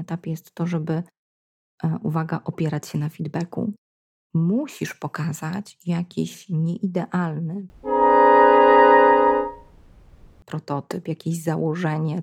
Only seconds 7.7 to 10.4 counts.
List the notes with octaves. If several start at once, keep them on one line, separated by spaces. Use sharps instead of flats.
C4 D4 G#4 B4 A#5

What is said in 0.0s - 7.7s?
etapie jest to, żeby, e, uwaga, opierać się na feedbacku. Musisz pokazać jakiś nieidealny